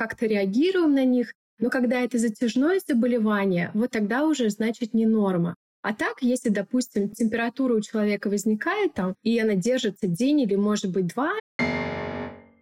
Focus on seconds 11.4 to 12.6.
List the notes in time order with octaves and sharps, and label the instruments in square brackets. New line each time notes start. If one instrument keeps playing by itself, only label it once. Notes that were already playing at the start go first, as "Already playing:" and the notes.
[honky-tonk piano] F#1 E2 C7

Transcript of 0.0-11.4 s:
как-то реагируем на них, но когда это затяжное заболевание, вот тогда уже значит не норма. А так, если, допустим, температура у человека возникает там, и она держится день или, может быть, два,